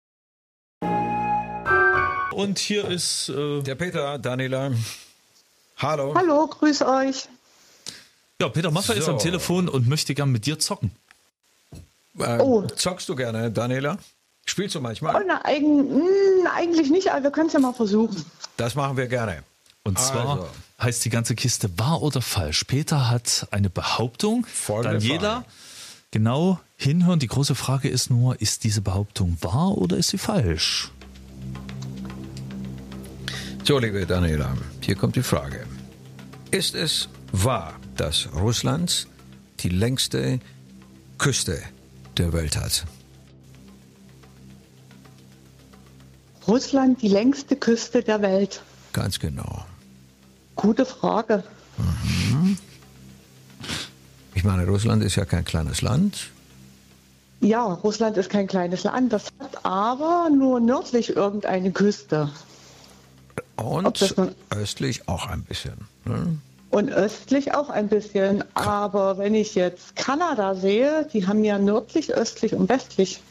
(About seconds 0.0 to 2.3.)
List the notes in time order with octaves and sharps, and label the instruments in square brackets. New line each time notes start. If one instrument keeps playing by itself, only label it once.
[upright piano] A#1 [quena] G#5
[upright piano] F#4 D6 E6 [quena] G6
[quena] C#6 [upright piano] D6 F#6 C#7